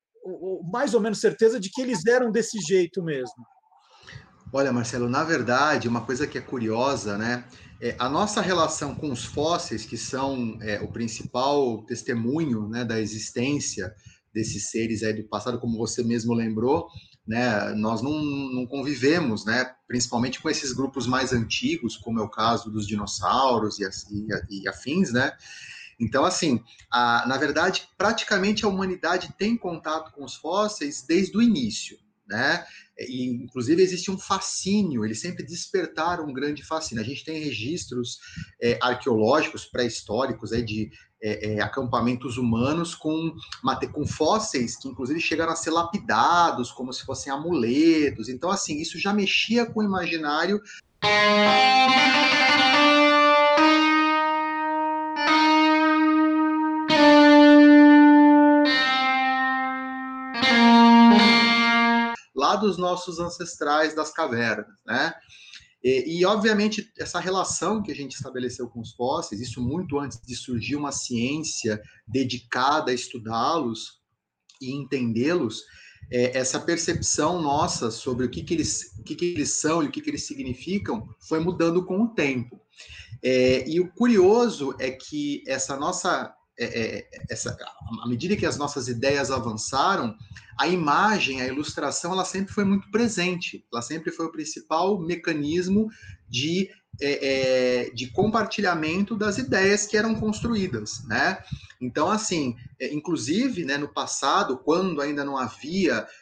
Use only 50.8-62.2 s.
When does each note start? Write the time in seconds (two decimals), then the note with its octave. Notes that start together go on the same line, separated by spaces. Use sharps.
51.04 G#3
51.46 C4
51.88 C4
51.98 D4
52.06 C4
52.14 D4
52.23 C4
52.32 D4
52.41 C4
52.49 D4
52.57 C4
52.73 D4
53.57 D#4
55.16 D4
55.27 D#4
56.90 D#4
56.96 D4
58.65 C4
60.34 A#3
60.42 C4
60.50 A#3
61.10 G#3
61.19 A#3